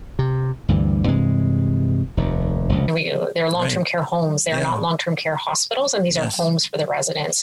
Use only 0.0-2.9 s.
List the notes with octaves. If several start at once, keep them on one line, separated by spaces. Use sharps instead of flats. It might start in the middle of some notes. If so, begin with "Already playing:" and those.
C3
D2 G2 E3 G3
G2 C3 E3 G#3
F1 D#2
F1 C#2